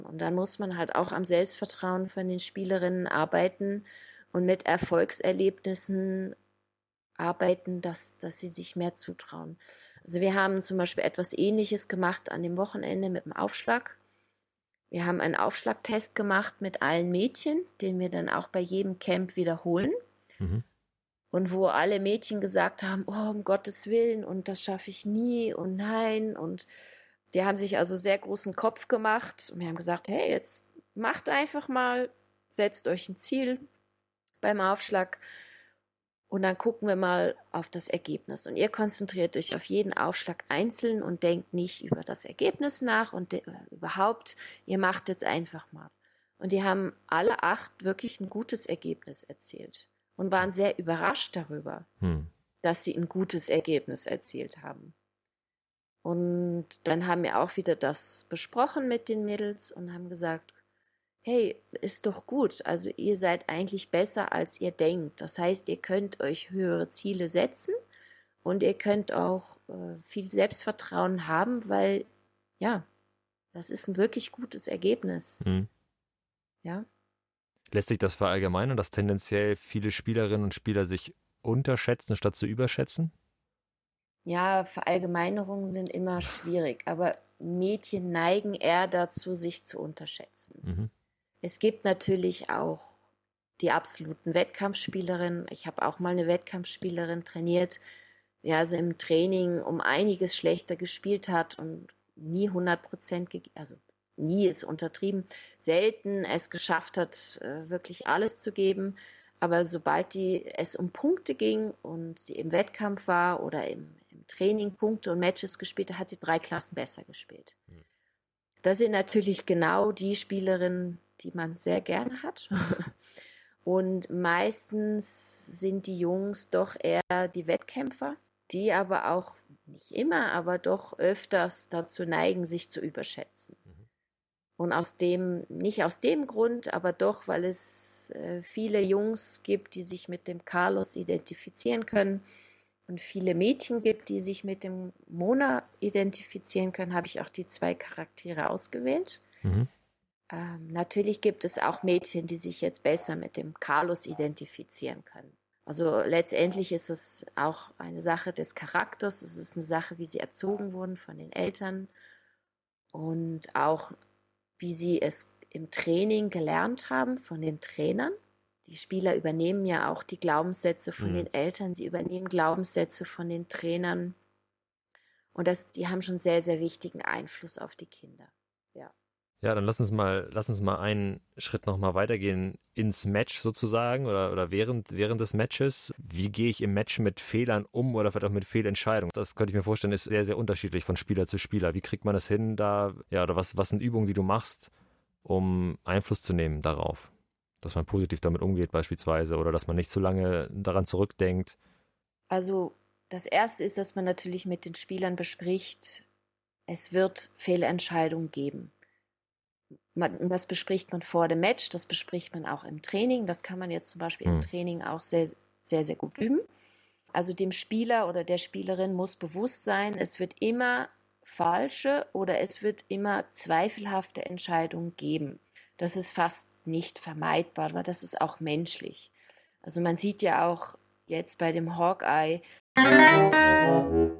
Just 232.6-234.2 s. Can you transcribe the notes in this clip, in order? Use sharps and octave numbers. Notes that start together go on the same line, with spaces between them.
C4
C3 C#4
D4
D#4
D#3 G3 E4
D#2 D#4
C#3 E3
E2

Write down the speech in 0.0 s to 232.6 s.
Und dann muss man halt auch am Selbstvertrauen von den Spielerinnen arbeiten und mit Erfolgserlebnissen arbeiten, dass, dass sie sich mehr zutrauen. Also wir haben zum Beispiel etwas Ähnliches gemacht an dem Wochenende mit dem Aufschlag. Wir haben einen Aufschlagtest gemacht mit allen Mädchen, den wir dann auch bei jedem Camp wiederholen. Mhm. und wo alle Mädchen gesagt haben, oh, um Gottes Willen und das schaffe ich nie und nein und die haben sich also sehr großen Kopf gemacht und wir haben gesagt, hey, jetzt macht einfach mal, setzt euch ein Ziel beim Aufschlag und dann gucken wir mal auf das Ergebnis. Und ihr konzentriert euch auf jeden Aufschlag einzeln und denkt nicht über das Ergebnis nach und überhaupt, ihr macht jetzt einfach mal. Und die haben alle acht wirklich ein gutes Ergebnis erzielt und waren sehr überrascht darüber, hm. dass sie ein gutes Ergebnis erzielt haben. Und dann haben wir auch wieder das besprochen mit den Mädels und haben gesagt, hey, ist doch gut. Also ihr seid eigentlich besser, als ihr denkt. Das heißt, ihr könnt euch höhere Ziele setzen und ihr könnt auch äh, viel Selbstvertrauen haben, weil ja, das ist ein wirklich gutes Ergebnis. Mhm. Ja. Lässt sich das verallgemeinern, dass tendenziell viele Spielerinnen und Spieler sich unterschätzen statt zu überschätzen? Ja, Verallgemeinerungen sind immer schwierig, aber Mädchen neigen eher dazu, sich zu unterschätzen. Mhm. Es gibt natürlich auch die absoluten Wettkampfspielerinnen. Ich habe auch mal eine Wettkampfspielerin trainiert, die also im Training um einiges schlechter gespielt hat und nie 100 Prozent, also nie ist untertrieben, selten es geschafft hat, äh, wirklich alles zu geben. Aber sobald die, es um Punkte ging und sie im Wettkampf war oder im, im Training Punkte und Matches gespielt hat, hat sie drei Klassen besser gespielt. Mhm. Das sind natürlich genau die Spielerinnen, die man sehr gerne hat. Und meistens sind die Jungs doch eher die Wettkämpfer, die aber auch nicht immer, aber doch öfters dazu neigen, sich zu überschätzen. Mhm. Und aus dem, nicht aus dem Grund, aber doch, weil es äh, viele Jungs gibt, die sich mit dem Carlos identifizieren können und viele Mädchen gibt, die sich mit dem Mona identifizieren können, habe ich auch die zwei Charaktere ausgewählt. Mhm. Ähm, natürlich gibt es auch Mädchen, die sich jetzt besser mit dem Carlos identifizieren können. Also letztendlich ist es auch eine Sache des Charakters, es ist eine Sache, wie sie erzogen wurden von den Eltern und auch wie sie es im Training gelernt haben von den Trainern. Die Spieler übernehmen ja auch die Glaubenssätze von mhm. den Eltern, sie übernehmen Glaubenssätze von den Trainern. Und das, die haben schon sehr, sehr wichtigen Einfluss auf die Kinder. Ja. Ja, dann lass uns mal, lass uns mal einen Schritt nochmal weitergehen ins Match sozusagen oder, oder während, während des Matches. Wie gehe ich im Match mit Fehlern um oder vielleicht auch mit Fehlentscheidungen? Das könnte ich mir vorstellen, ist sehr, sehr unterschiedlich von Spieler zu Spieler. Wie kriegt man das hin da, ja, oder was, was sind Übungen, die du machst, um Einfluss zu nehmen darauf? Dass man positiv damit umgeht beispielsweise oder dass man nicht zu lange daran zurückdenkt? Also, das erste ist, dass man natürlich mit den Spielern bespricht, es wird Fehlentscheidungen geben. Man, das bespricht man vor dem Match, das bespricht man auch im Training. Das kann man jetzt zum Beispiel mhm. im hm. Training auch sehr, sehr, sehr gut üben. Also dem Spieler oder der Spielerin muss bewusst sein, es wird immer falsche oder es wird immer zweifelhafte Entscheidungen geben. Das ist fast nicht vermeidbar, aber das ist auch menschlich. Also man sieht ja auch jetzt bei dem Hawkeye,